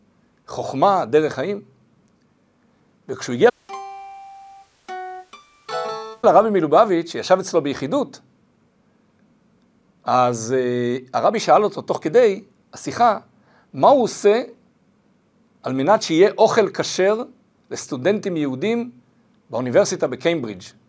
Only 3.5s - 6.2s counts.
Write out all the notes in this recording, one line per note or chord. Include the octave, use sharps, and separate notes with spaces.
G4 C6
F#4
D6
A4 B4 E5 F#5 G#5 C#6
A3 A4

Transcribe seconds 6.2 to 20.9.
לרבי מלובביץ', שישב אצלו ביחידות, אז uh, הרבי שאל אותו תוך כדי השיחה, מה הוא עושה על מנת שיהיה אוכל כשר לסטודנטים יהודים באוניברסיטה בקיימברידג'